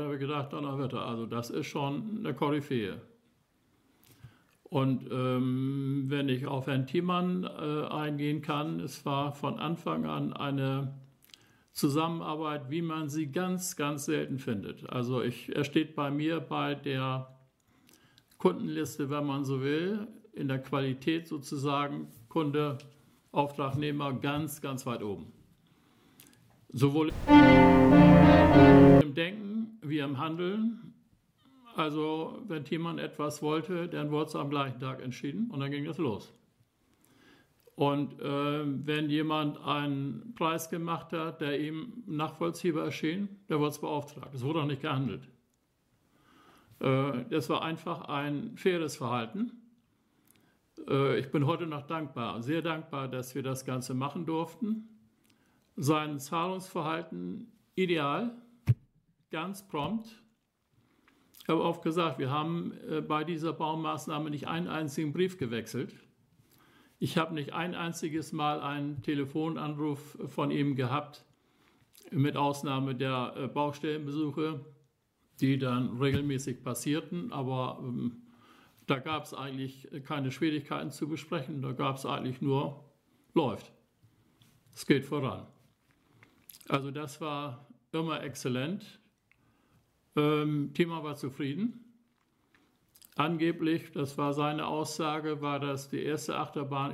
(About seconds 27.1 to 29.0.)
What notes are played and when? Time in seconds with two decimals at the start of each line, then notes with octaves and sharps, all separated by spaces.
27.29 F2 C3 F3 D4
27.92 F2 D3 F3 D4
28.23 D#4
28.53 F#2 C#3 F3 D4